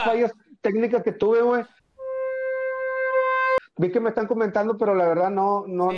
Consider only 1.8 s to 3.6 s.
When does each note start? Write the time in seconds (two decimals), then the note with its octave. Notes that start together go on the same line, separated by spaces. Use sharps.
1.99 C5
3.12 C5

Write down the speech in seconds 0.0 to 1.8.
fallas técnicas que tuve, güey.